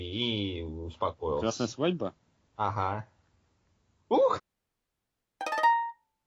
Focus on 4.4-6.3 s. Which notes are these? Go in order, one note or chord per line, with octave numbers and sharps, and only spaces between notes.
G5
D#5
A5
D#5
A#5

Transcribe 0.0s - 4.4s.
и успокоился. Красная свадьба? Ага. Ух,